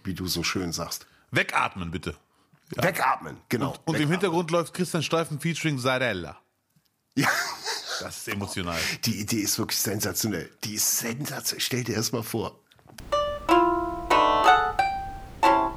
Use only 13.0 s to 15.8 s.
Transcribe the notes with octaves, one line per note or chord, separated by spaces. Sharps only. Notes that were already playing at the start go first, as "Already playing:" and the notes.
D5
E4 F4
D3 A3 D#4 B4
G#4 A4 F#5
G5
C3 C#4 E4 A5